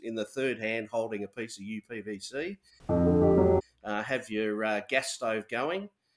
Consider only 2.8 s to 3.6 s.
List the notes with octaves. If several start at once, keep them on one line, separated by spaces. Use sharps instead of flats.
F2
D3
F2 G4
F#3